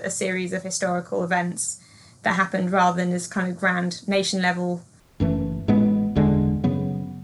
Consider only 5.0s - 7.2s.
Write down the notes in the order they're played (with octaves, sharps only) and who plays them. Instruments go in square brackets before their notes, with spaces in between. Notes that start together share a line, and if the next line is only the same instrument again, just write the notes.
[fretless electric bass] F#1 F#2 E3 A3
A1 A2 G#3 B3
F#1 E2 D3 G#3
F#2 C#3 F#3 B3